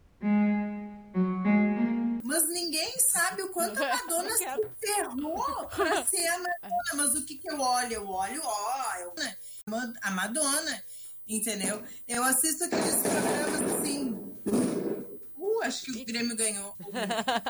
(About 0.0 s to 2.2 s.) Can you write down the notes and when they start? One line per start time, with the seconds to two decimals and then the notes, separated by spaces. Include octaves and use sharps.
0.22 G#3
1.14 F#3
1.45 G#3
1.76 A#3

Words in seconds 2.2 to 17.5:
Mas ninguém sabe o quanto a Madonna se ferrou pra ser a Madonna. Mas o que, que eu olho? Eu olho, ó, eu- a Madonna. Entendeu? Eu assisto aqueles programas assim. Uh, acho que o Grêmio ganhou.